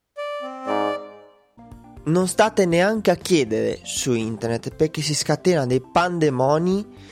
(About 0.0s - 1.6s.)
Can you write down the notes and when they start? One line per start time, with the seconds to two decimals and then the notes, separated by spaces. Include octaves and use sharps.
0.18 D5
0.42 C4
0.67 G#2 D5